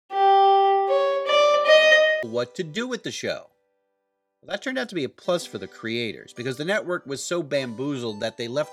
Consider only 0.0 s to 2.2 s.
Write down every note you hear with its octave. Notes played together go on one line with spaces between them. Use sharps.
G4
C#5
D5
D#5